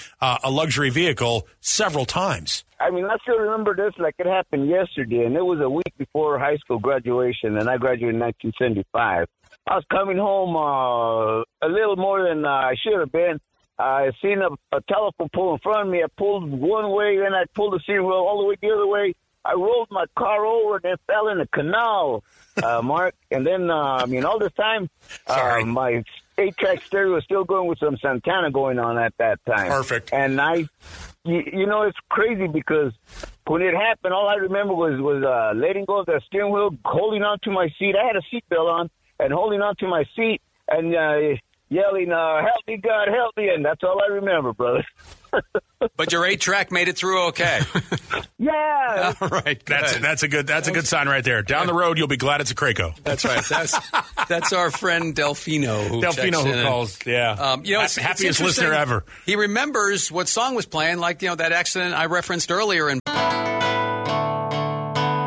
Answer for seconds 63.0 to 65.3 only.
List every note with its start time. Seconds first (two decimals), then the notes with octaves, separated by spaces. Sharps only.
63.06 D4
63.13 A2 G3 B3 E4
63.30 E4
63.46 A4
63.60 A2 G3 B3 B4
64.05 D3 A3
64.51 D3 A3
64.95 D3 B3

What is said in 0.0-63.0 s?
uh, a luxury vehicle several times. I mean, I still remember this like it happened yesterday, and it was a week before high school graduation, and I graduated in 1975. I was coming home uh, a little more than uh, I should have been. I seen a, a telephone pole in front of me. I pulled one way, then I pulled the steering wheel all the way the other way. I rolled my car over and then fell in the canal, uh, Mark. And then, uh, I mean, all this time, uh, my eight-track stereo was still going with some Santana going on at that time. Perfect. And I, you, you know, it's crazy because when it happened, all I remember was was uh, letting go of the steering wheel, holding on to my seat. I had a seatbelt on and holding on to my seat and uh, yelling, uh, "Help me, God, help me!" And that's all I remember, brother. But your eight track made it through okay. yeah, All right, That's good. that's a good that's a good sign right there. Down the road, you'll be glad it's a Craco. That's right. That's that's our friend Delfino who Delfino who in and- calls. Yeah, Um, you know, it's, it's happiest interesting. listener ever. He remembers what song was playing, like you know that accident I referenced earlier in